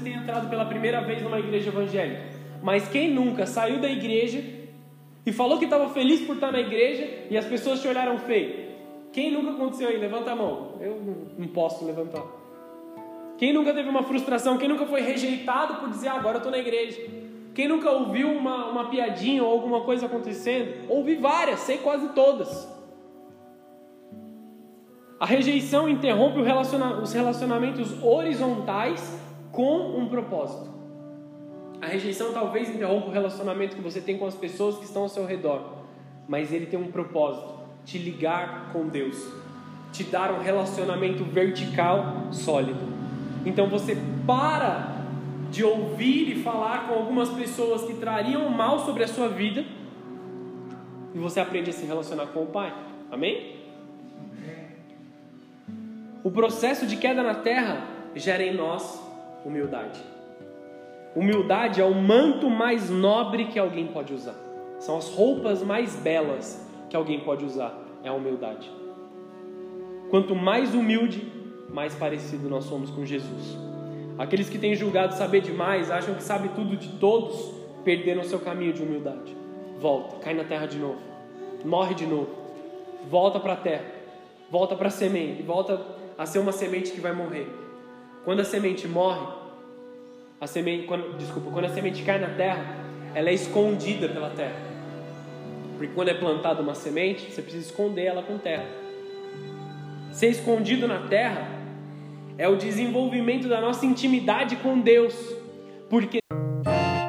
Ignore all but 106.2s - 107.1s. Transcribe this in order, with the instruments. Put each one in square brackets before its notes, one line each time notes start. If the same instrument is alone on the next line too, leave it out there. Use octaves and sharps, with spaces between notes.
[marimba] C3 [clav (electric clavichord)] D#3
[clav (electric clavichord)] F#2 D3 E3 [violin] F4 A5 [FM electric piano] D#5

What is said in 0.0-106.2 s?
tenha entrado pela primeira vez numa igreja evangélica, mas quem nunca saiu da igreja e falou que estava feliz por estar na igreja e as pessoas te olharam feio? Quem nunca aconteceu aí? Levanta a mão. Eu não posso levantar. Quem nunca teve uma frustração? Quem nunca foi rejeitado por dizer, ah, agora eu estou na igreja? Quem nunca ouviu uma, uma piadinha ou alguma coisa acontecendo? Ouvi várias, sei quase todas. A rejeição interrompe relaciona os relacionamentos horizontais com um propósito. A rejeição talvez interrompa o relacionamento que você tem com as pessoas que estão ao seu redor, mas ele tem um propósito: te ligar com Deus, te dar um relacionamento vertical sólido. Então você para de ouvir e falar com algumas pessoas que trariam mal sobre a sua vida e você aprende a se relacionar com o Pai. Amém? O processo de queda na terra gera em nós humildade. Humildade é o manto mais nobre que alguém pode usar. São as roupas mais belas que alguém pode usar. É a humildade. Quanto mais humilde, mais parecido nós somos com Jesus. Aqueles que têm julgado saber demais, acham que sabe tudo de todos, perderam seu caminho de humildade. Volta, cai na terra de novo. Morre de novo. Volta para a terra. Volta para a semente. Volta a ser uma semente que vai morrer. Quando a semente morre, a semente, quando, desculpa, quando a semente cai na terra, ela é escondida pela terra. Porque quando é plantada uma semente, você precisa esconder ela com terra. Ser escondido na terra é o desenvolvimento da nossa intimidade com Deus, porque